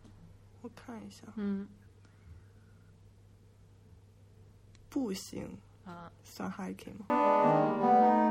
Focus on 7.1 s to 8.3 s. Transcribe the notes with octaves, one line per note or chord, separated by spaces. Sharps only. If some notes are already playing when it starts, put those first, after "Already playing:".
Already playing: B3 D4
G#3
D#3 A#3
G3
A3 B3
D#4